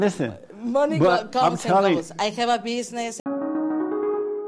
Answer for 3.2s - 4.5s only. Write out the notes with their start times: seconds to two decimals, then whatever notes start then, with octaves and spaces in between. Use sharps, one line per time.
3.26 C#4
3.41 D#4
3.55 D#4
3.70 D#4
3.80 F#4
3.92 G#4
4.03 G#4
4.14 G#4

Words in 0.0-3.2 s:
listen, Money but go- I'm comes telling and goes. I have a business,